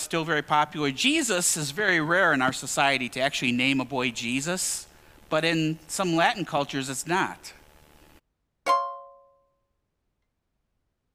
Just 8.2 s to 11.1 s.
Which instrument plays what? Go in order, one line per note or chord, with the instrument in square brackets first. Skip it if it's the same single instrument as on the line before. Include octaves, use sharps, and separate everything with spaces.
[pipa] C#5 F5 C6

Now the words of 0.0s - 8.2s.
still very popular. Jesus is very rare in our society to actually name a boy Jesus, but in some Latin cultures it's not.